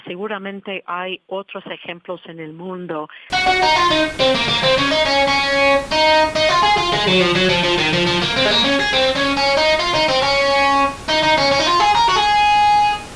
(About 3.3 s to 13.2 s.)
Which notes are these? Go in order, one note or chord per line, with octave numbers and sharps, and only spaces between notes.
F#4
F#4
D#4
F4
D#4
C4
A#3
A#3
C4
C#4
D#4
C#4
C#4
D#4
D#4
F4
G#4
F4
G#3
F#3
F3
F#3
F3
F3
D#3
F3
F3
A#3
C4
G#3
A#3
C#4
G#4
C4
C#4
C#4
D#4
F4
D#4
C4
C#4
D#4
D#4
C#4
C#4
D#4
F4
G#4
A#4
F#4
G#4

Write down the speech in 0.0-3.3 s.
Seguramente hay otros ejemplos en el mundo